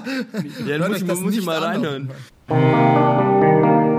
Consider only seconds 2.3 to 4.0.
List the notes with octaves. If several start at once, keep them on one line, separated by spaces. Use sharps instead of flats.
C3 D#3
A#3
D4
G3
D#3
A#3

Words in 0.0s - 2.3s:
Ja, Hört muss ich, das muss ich nicht mal an, reinhören.